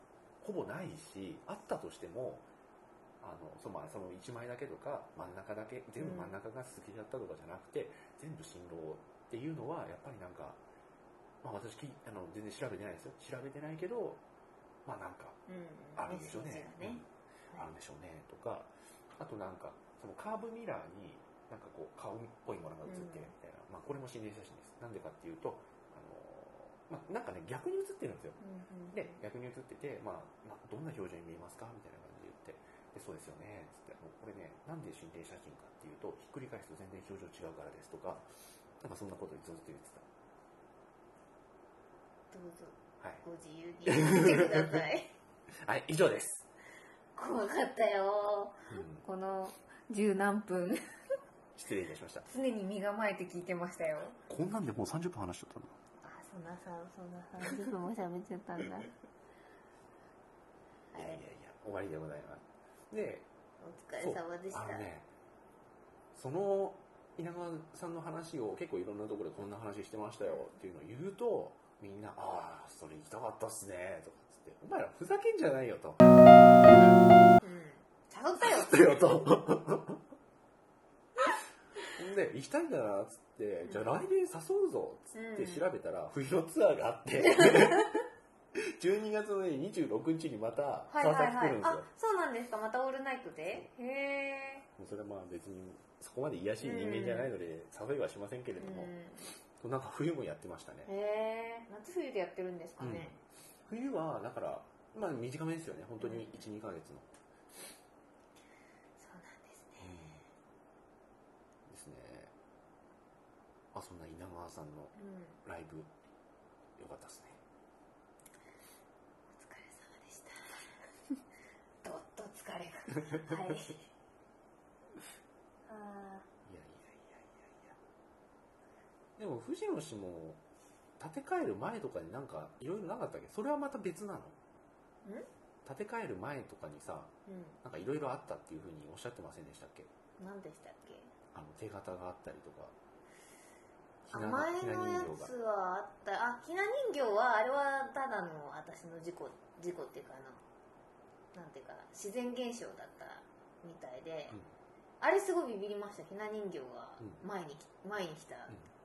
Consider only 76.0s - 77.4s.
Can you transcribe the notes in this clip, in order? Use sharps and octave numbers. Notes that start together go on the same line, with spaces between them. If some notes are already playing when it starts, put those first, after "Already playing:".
Already playing: B2 F#3 D#5
D#5
F5
D#5
A#2 F#3 F5
F5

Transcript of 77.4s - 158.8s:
うん。誘ったよ「だよ」と。で行きたいんだなっつって「じゃあ来年誘うぞ」っつってうん。調べたら冬のツアーがあって 12月のね26日にまたはい川はいはい。崎来るんですよ。あそうなんですか。またオールナイトで？へえそれはまあ別にそこまで癒やしい人間じゃないので誘いはしませんけれども、なん。か冬もやってましたね、へえ夏冬でやってるんですかね、うん。冬はだからまあ短めですよね。本当に12ヶ月の、そうなんですね。ですね。あそんな稲川さんのうん。ライブよかったですねお疲れ様でしたどっと疲れが はい。あいやいやいやいやいや。でも藤野氏も建て替える前とかになんかいろいろなかったっけ？それはまた別なの？ーん？建て替える前とかにさうなんかいろいろあったっていうふうにおっしゃってませんでしたっけ？ん何でしたっけ？あの手形があったりとか。あひなひな前のや人形がつはあった。あひな人形はあれはただの私の事故事故っていうかあのなんていうかな自然現象だったみたいで、うん。あれすごいビビりましたひな人形が。うん。前にき、前に来たや